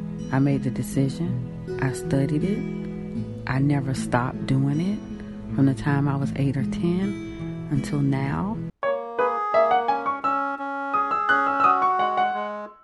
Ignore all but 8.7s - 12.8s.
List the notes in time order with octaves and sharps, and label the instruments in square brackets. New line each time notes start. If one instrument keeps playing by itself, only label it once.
[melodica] A#3 [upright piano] C#5
[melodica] G#4 [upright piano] B4
[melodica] A#3 [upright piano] E5
[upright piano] F#5
[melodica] C#4 [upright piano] G#5
[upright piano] C#6
[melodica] C#4 [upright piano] E6
[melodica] C#4
[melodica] G#4 [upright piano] D#6
[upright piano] E6
[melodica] C#4 [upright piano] F#6
[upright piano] E6
E6
[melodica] F#4 [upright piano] D#6
[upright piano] C#6
[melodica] G#3 [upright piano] F#5
[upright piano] F#5
[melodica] G#3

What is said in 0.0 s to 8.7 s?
I made the decision. I studied it. I never stopped doing it from the time I was 8 or 10 until now.